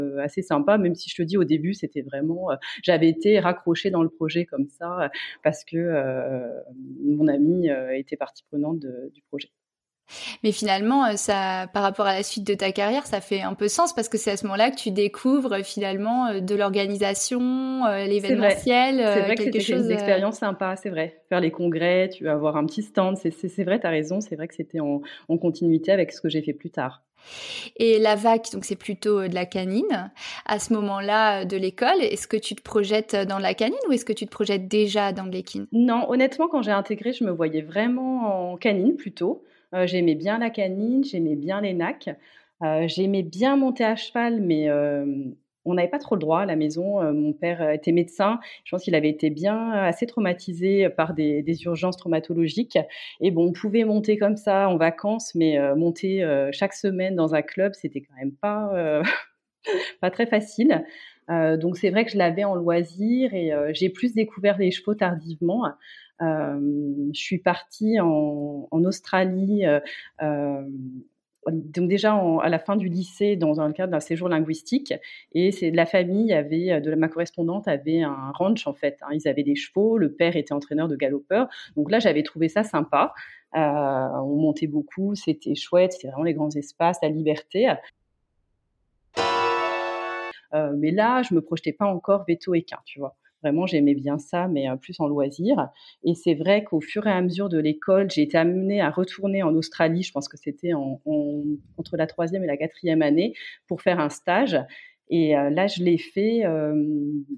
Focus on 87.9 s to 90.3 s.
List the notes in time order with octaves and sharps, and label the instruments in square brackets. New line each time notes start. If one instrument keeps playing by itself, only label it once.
[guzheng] F4 G4 B5 [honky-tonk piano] A#4 [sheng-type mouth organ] C#5 F#5 A5 [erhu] E5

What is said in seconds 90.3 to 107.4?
euh, mais là je me projetais pas encore veto équin tu vois Vraiment, j'aimais bien ça, mais euh, plus en loisir. Et c'est vrai qu'au fur et à mesure de l'école, j'ai été amenée à retourner en Australie. Je pense que c'était en, entre la troisième et la quatrième année pour faire un stage. Et euh, là, je l'ai fait euh,